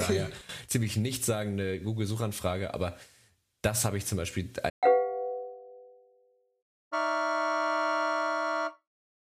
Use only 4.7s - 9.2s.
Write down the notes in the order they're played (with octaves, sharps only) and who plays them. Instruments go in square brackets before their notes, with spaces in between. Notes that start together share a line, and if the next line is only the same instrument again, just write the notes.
[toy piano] G4 B4 F5 F#5
[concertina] D#4 D5 E5 C#6 F6